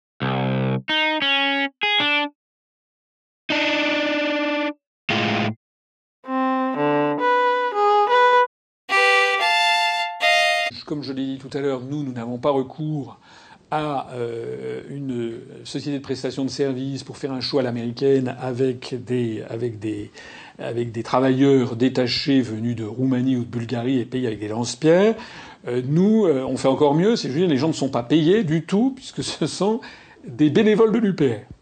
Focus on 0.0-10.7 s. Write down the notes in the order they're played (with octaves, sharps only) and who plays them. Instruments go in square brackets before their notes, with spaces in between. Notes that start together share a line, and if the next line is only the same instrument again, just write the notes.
[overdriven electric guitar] C2
D#4
C#4
G#4
D4
[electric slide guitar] D4 D#4
A2 G#3 F4
[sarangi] C4
D3
B4
G#4
B4
[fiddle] G4 B4
F5 A5
D#5 F5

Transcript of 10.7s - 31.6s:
comme je l'ai dit tout à l'heure, nous, nous n'avons pas recours à une société de prestation de services pour faire un choix à l'américaine avec des, avec des, avec des travailleurs détachés venus de Roumanie ou de Bulgarie et payés avec des lance-pierres. nous, on fait encore mieux, c'est juste les gens ne sont pas payés du tout puisque ce sont des bénévoles de l'UPR,